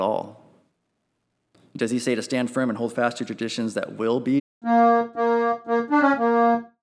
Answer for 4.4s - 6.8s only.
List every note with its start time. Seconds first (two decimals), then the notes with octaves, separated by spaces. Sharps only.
4.64 A#3
5.16 A#3
5.67 A#3
5.90 D4
6.01 C#4
6.18 A#3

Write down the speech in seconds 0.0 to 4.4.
all. Does he say to stand firm and hold fast to traditions that will be